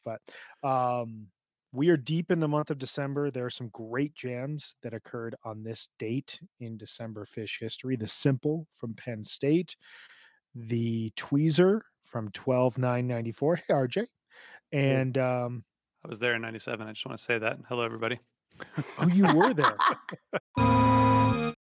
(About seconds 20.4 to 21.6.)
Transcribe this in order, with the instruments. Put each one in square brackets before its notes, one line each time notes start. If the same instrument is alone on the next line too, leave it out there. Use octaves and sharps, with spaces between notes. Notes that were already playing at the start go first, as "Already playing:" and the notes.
[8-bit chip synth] D#2 A#3 D#6 [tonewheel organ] A2 [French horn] C4 [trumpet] B5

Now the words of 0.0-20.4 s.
But um, we are deep in the month of December. There are some great jams that occurred on this date in December Phish history. The Simple from Penn State, the Tweezer from 12 994. Hey, RJ. And um, I was there in 97. I just want to say that. Hello, everybody. oh, you were there.